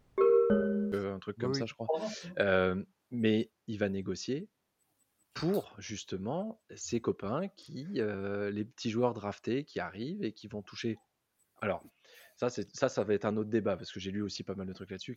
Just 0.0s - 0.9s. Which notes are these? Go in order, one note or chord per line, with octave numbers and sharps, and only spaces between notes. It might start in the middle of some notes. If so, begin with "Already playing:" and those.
G4 A#4
G#3 C#5